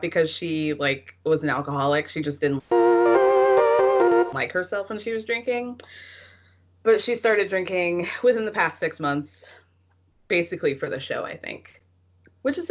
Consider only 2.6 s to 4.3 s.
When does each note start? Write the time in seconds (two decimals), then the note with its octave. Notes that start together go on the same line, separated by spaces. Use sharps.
2.71 F4 A#4
3.06 D5
3.15 G4 C5
3.57 A#4 D5
3.79 G4 C5
4.00 F4 A#4
4.11 A#4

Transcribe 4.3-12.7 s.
like herself when she was drinking. But she started drinking within the past six months, basically for the show, I think, which is